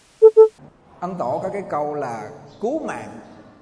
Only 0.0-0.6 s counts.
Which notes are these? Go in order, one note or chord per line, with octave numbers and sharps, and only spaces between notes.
A4
A4